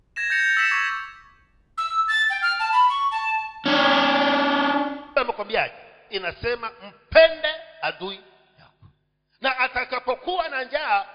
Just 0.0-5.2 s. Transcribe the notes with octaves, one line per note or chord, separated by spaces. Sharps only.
G#6 A#6 E7
G6 A6 A#6 C#7 F7
A6
E6 A6 B6 E7
C#6 D6 G#6
E6
A6
G5
F6
A5
B5
C#6
A5
C#4 D4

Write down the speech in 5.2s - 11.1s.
yamekwambiaje? Inasema mpende adui yako. Na atakapokuwa na njaa